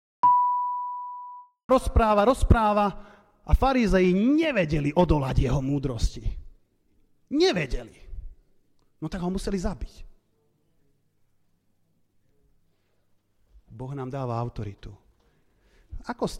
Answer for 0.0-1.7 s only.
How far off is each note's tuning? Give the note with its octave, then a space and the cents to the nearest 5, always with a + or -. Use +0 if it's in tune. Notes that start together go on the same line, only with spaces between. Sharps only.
B5 -5